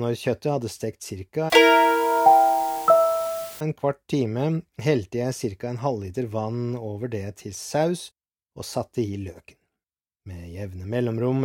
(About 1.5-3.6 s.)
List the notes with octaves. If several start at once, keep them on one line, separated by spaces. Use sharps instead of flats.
E4 A#4
G5
E5 E6